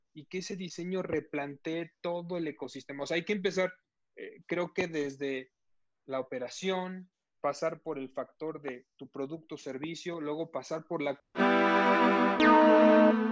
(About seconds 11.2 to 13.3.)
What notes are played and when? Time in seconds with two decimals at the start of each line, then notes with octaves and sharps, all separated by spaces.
11.37 G3 B3 E4
12.40 A3 B3 D#4